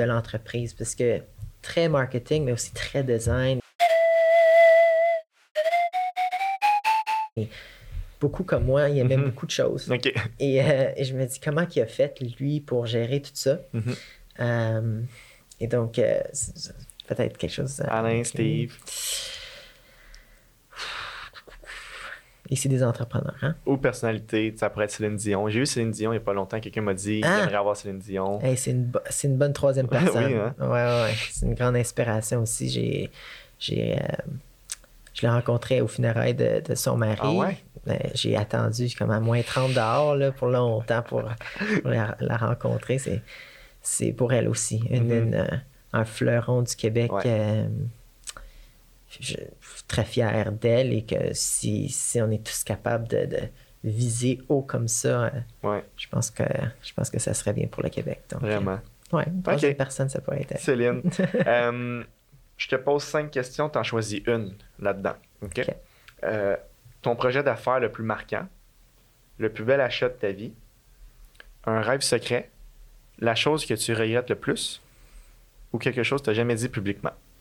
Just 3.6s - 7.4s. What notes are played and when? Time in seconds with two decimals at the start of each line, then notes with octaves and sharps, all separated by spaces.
3.80 F5
3.89 E5
5.56 D#5
5.64 E5
5.71 F5
5.93 F#5
6.16 F#5
6.31 F#5
6.39 G5
6.62 G#5
6.84 A5
7.07 A5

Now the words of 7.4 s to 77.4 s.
Et beaucoup comme moi, il aimait Mhm. beaucoup de choses. Et, euh, et je me dis, comment il a fait, lui, pour gérer tout ça? Mhm. Euh, et donc, euh, peut-être quelque chose. Alain. Steve. C'est des entrepreneurs, hein? Ou personnalité, ça pourrait être Céline Dion. J'ai eu Céline Dion il n'y a pas longtemps. Quelqu'un m'a dit Ah. qu'il aimerait avoir Céline Dion. Hey, c'est, une, bo- c'est une bonne troisième Oui, personne. hein? Ouais, ouais, ouais. C'est une grande inspiration aussi. J'ai, j'ai, euh, je l'ai rencontré au funérailles de, de son mari. Ah ouais? Euh, j'ai attendu comme à moins 30 dehors là, pour longtemps pour, pour la, la rencontrer. C'est, c'est pour elle aussi. Une, Mhm. une, euh, un fleuron du Québec. Ouais. euh, je suis très fier d'elle et que si, si on est tous capables de, de viser haut comme ça, euh, Ouais, je pense que je pense que ça serait bien pour le Québec. Donc, vraiment. euh, ouais, une troisième Ok. personne, ça pourrait être. Céline, euh, je te pose cinq questions, tu en choisis une là-dedans. OK? Euh, ton projet d'affaires le plus marquant, le plus bel achat de ta vie, un rêve secret, la chose que tu regrettes le plus ou quelque chose que tu n'as jamais dit publiquement?